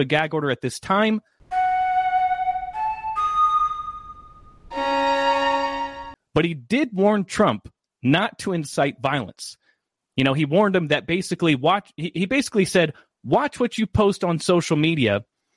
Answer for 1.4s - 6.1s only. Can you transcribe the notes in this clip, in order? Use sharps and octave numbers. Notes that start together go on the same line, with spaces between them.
F#5
A5
D#6
C#4 A#5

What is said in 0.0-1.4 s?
a gag order at this time,